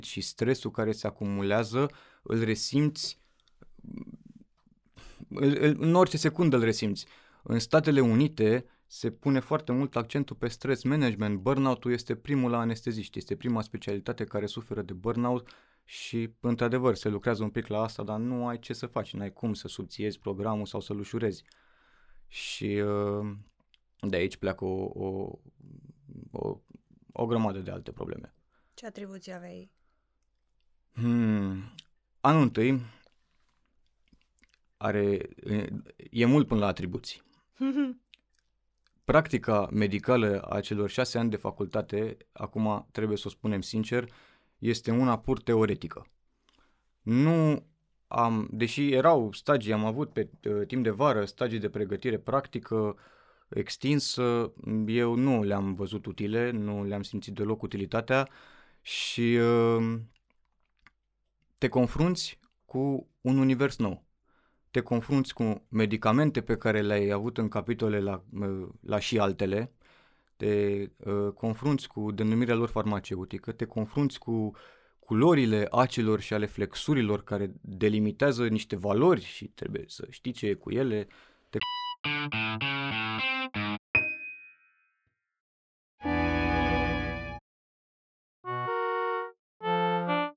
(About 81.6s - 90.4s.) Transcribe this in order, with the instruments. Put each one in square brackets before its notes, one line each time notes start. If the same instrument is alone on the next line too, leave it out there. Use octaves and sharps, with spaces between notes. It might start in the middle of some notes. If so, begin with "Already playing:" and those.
[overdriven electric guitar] B5
D3
A2
C#3
A2
C4
G#2
[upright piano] D#7
[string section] A#1 G#5 [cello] E2 B3 [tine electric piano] D4 [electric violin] D5
[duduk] B2 [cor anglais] F#4
[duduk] A#4
[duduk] F3 [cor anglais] A4
[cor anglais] D4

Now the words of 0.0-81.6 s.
și stresul care se acumulează îl resimți îl, îl, în orice secundă îl resimți. În Statele Unite se pune foarte mult accentul pe stress management. Burnout-ul este primul la anesteziști, este prima specialitate care suferă de burnout și, într-adevăr, se lucrează un pic la asta, dar nu ai ce să faci, n-ai cum să subțiezi programul sau să-l ușurezi. Și uh, de aici pleacă o, o, o, o grămadă de alte probleme. Ce atribuții aveai? Hmm. Anul întâi are, e mult până la atribuții. Practica medicală a celor șase ani de facultate, acum trebuie să o spunem sincer, este una pur teoretică. Nu am, deși erau stagii, am avut pe uh, timp de vară stagii de pregătire practică extinsă, eu nu le-am văzut utile, nu le-am simțit deloc utilitatea și uh, te confrunți cu un univers nou. Te confrunți cu medicamente pe care le-ai avut în capitole la, uh, la și altele, te uh, confrunți cu denumirea lor farmaceutică, te confrunți cu culorile acelor și ale flexurilor care delimitează niște valori și trebuie să știi ce e cu ele, te